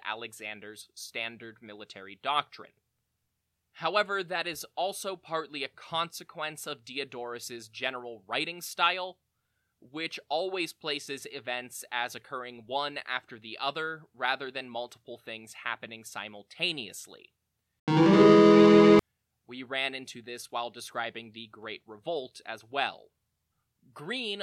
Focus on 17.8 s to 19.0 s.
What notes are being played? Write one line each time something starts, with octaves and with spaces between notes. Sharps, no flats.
D#3
E3
G3
E3 G#3